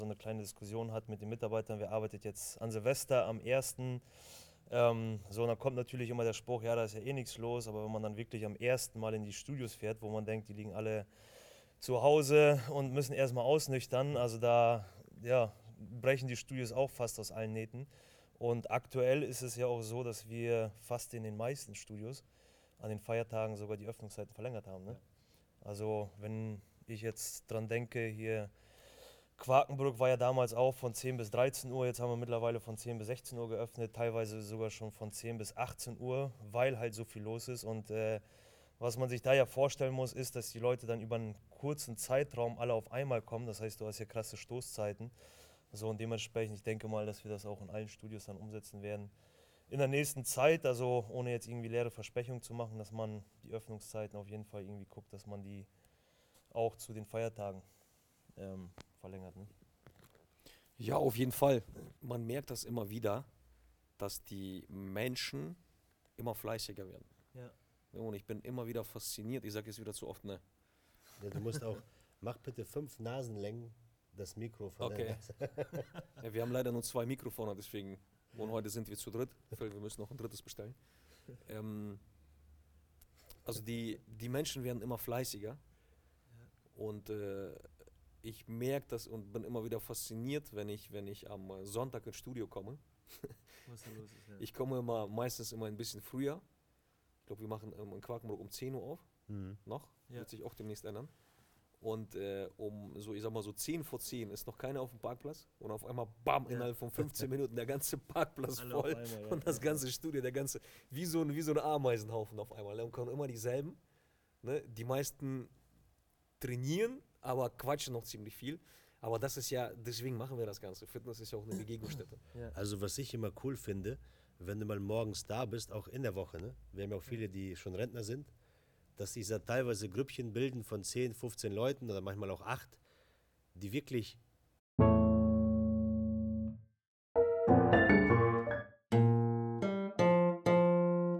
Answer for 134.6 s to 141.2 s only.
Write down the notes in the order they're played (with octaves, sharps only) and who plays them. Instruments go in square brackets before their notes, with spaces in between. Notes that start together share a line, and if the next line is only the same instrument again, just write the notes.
[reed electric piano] E2 A2 A3 C#5
[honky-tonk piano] A#4 E5
F2 A#2 B3 C4 D5 F#5
C2 A2 C5 F5 A6 F7
D2 D3 G3 G#4 A6 C#7
A#2 C#6
D5 G#6
[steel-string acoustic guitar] A#2
G3
F3
F3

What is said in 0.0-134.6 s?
so eine kleine Diskussion hat mit den Mitarbeitern. Wer arbeitet jetzt an Silvester am 1. Ähm, so, und dann kommt natürlich immer der Spruch, ja, da ist ja eh nichts los, aber wenn man dann wirklich am ersten Mal in die Studios fährt, wo man denkt, die liegen alle zu Hause und müssen erstmal ausnüchtern, also da ja, brechen die Studios auch fast aus allen Nähten. Und aktuell ist es ja auch so, dass wir fast in den meisten Studios an den Feiertagen sogar die Öffnungszeiten verlängert haben. Ne? Also wenn ich jetzt dran denke, hier Quakenbrück war ja damals auch von 10 bis 13 Uhr, jetzt haben wir mittlerweile von 10 bis 16 Uhr geöffnet, teilweise sogar schon von 10 bis 18 Uhr, weil halt so viel los ist. Und äh, was man sich da ja vorstellen muss, ist, dass die Leute dann über einen kurzen Zeitraum alle auf einmal kommen. Das heißt, du hast ja krasse Stoßzeiten. So und dementsprechend, ich denke mal, dass wir das auch in allen Studios dann umsetzen werden. In der nächsten Zeit, also ohne jetzt irgendwie leere Versprechungen zu machen, dass man die Öffnungszeiten auf jeden Fall irgendwie guckt, dass man die auch zu den Feiertagen ähm, verlängert. Ne? Ja, auf jeden Fall. Man merkt das immer wieder, dass die Menschen immer fleißiger werden. Ja. Und ich bin immer wieder fasziniert. Ich sage jetzt wieder zu oft, ne? Ja, du musst auch, mach bitte fünf Nasenlängen das Mikro von Okay. Ja, wir haben leider nur zwei Mikrofone, deswegen. Und heute sind wir zu dritt. Wir müssen noch ein drittes bestellen. Ähm, also die, die Menschen werden immer fleißiger. Und äh, ich merke das und bin immer wieder fasziniert, wenn ich, wenn ich am äh, Sonntag ins Studio komme. Was da los ist, ja. Ich komme immer meistens immer ein bisschen früher. Ich glaube, wir machen ähm, in Quakenburg um 10 Uhr auf. Noch. Ja. Wird sich auch demnächst ändern. Und äh, um so, ich sag mal so 10 vor 10 ist noch keiner auf dem Parkplatz. Und auf einmal, bam, innerhalb von 15 Minuten der ganze Parkplatz Alle voll. einmal, ja. und das ganze Studio, der ganze, wie so, ein, wie so ein Ameisenhaufen auf einmal. Und kommen immer dieselben. Ne? Die meisten trainieren, aber quatschen noch ziemlich viel. Aber das ist ja, deswegen machen wir das Ganze. Fitness ist ja auch eine Begegnungsstätte. Also was ich immer cool finde, wenn du mal morgens da bist, auch in der Woche, ne? wir haben ja auch viele, die schon Rentner sind, dass sich da teilweise Grüppchen bilden von 10, 15 Leuten oder manchmal auch 8, die wirklich